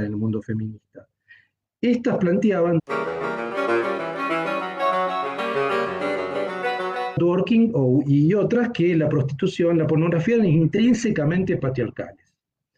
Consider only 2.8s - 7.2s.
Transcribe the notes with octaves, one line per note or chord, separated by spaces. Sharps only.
C#3 E3 G3 A#3
E2
C#3 E3 G3 A#3
A#2
G3 C#4
A#2
G3 C#4
E3
G3 C#4
E3
G3 C#4
F#3
C#4 F#4 C#5 E5
F#3
C#4 F#4 C#5 E5
C#3
G3 A#3 C#4 G4
C#3
G3 A#3 C#4 G4
F#2
C#3 G3 B3 D4
F#2
C#3 G3 B3 D4
F#3
B3 F#4 B4
F#3
B3 F#4 B4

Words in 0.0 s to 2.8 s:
en el mundo feminista. Estas planteaban,